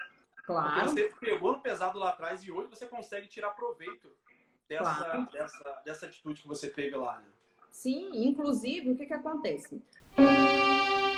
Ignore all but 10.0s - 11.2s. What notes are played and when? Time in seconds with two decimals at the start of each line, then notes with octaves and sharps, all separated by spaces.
10.18 C#4 G4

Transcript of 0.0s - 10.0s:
Claro. Porque você pegou no pesado lá atrás e hoje você consegue tirar proveito dessa, claro. dessa, dessa atitude que você teve lá. Né? Sim, inclusive, o que, que acontece?